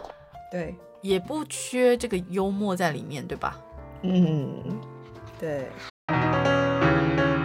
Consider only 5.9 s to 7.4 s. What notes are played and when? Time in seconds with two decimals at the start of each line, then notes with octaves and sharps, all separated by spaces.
6.09 E2 B2 D#4
6.22 D#4
6.33 C#4
6.45 C#4
6.81 D#2 C#3 E3
7.18 C#4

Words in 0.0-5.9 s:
对，也不缺这个幽默在里面，对吧？嗯，对。